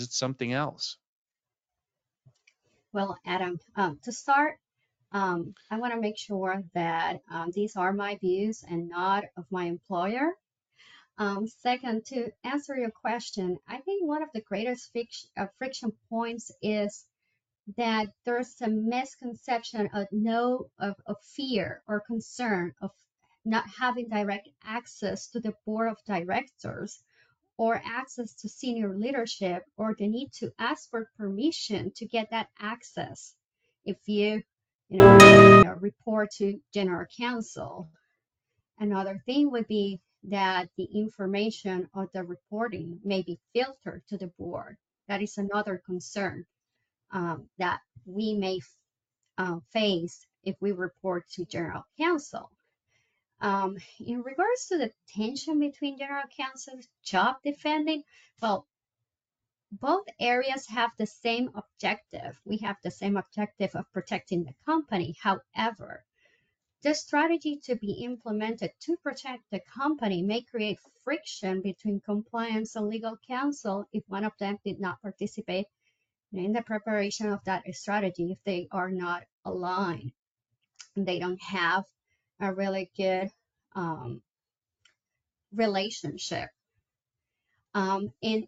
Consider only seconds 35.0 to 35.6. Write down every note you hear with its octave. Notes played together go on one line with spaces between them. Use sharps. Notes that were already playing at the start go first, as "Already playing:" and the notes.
Already playing: A#2 G3 E4 G4
D#5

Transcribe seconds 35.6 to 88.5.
know report to general counsel. Another thing would be that the information of the reporting may be filtered to the board. That is another concern um, that we may uh, face if we report to general counsel um, in regards to the tension between general counsel's job defending, well, both areas have the same objective. We have the same objective of protecting the company. However, the strategy to be implemented to protect the company may create friction between compliance and legal counsel if one of them did not participate in the preparation of that strategy if they are not aligned. They don't have a really good um, relationship. Um, and